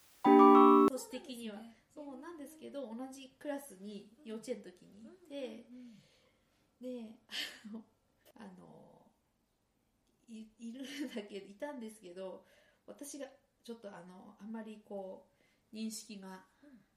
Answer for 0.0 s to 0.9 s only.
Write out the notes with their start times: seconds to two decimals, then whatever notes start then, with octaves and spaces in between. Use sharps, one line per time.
0.25 A#3 D4 G4 G5 B5
0.39 B5 D6
0.55 C#6 E6